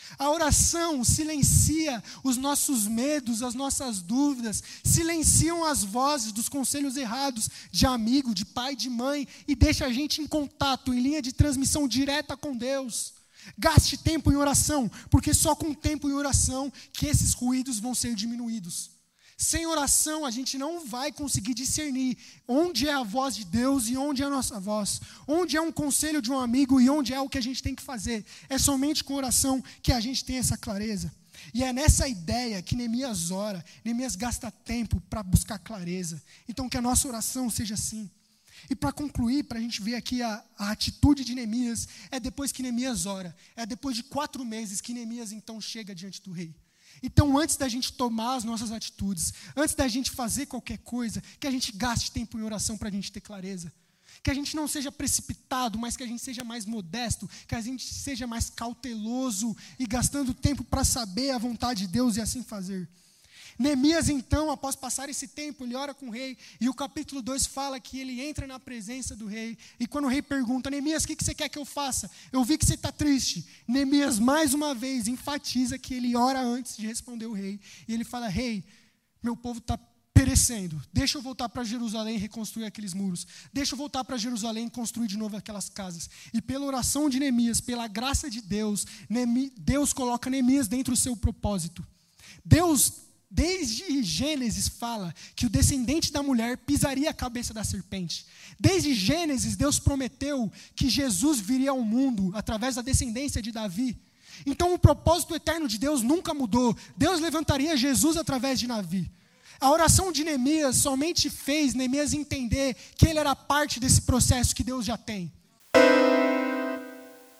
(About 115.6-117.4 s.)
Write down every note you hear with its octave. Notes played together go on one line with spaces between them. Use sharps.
C4 D4 D#4 B4 C5 E5